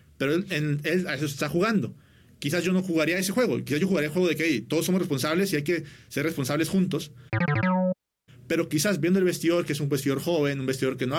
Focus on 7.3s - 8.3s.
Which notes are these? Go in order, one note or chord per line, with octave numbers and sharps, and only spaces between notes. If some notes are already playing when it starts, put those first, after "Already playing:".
A2
F3
D3
A2
F#3